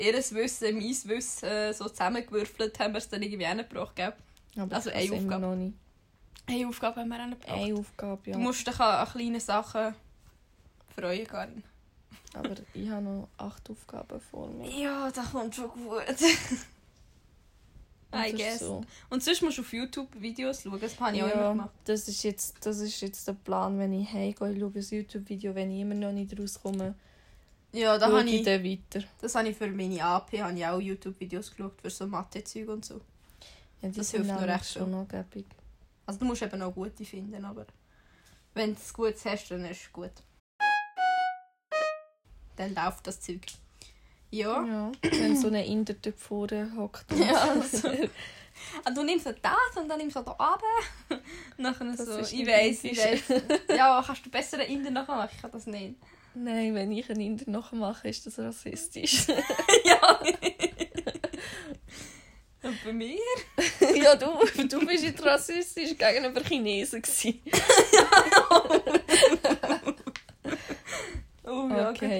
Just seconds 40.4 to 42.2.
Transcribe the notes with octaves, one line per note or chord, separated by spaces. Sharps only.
G#5
F#5
D#5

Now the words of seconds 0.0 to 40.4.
ihr Wissen, mein Wissen äh, so zusammengewürfelt, haben wir es dann irgendwie hingebracht, gell? Aber Also eine Aufgabe. noch nicht. Eine Aufgabe haben wir hingebracht. Eine Aufgabe, ja. Du musst dich an, an kleine Sachen freuen, Karin. Aber ich habe noch acht Aufgaben vor mir. Ja, das kommt schon gut. Und I guess. So. Und sonst musst du auf YouTube Videos schauen, das habe ich auch immer Ja, gemacht. das ist, jetzt, das ist jetzt der Plan, wenn ich heimgehe. Ich schaue ein YouTube-Video, wenn ich immer noch nicht rauskomme. Ja, da habe ich dann weiter. das habe ich für meine AP habe ich auch YouTube-Videos geschaut, für so Mathe-Zeug und so. Ja, Das hilft nur recht schon noch gäbig. Also du musst eben auch gute finden, aber wenn du es gut hast, dann ist es gut.